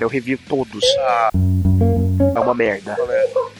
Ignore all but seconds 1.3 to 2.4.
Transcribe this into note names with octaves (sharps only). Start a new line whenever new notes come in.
F#2
F#2
A#3
F#2
C#4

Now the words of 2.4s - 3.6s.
É uma merda. Qual é?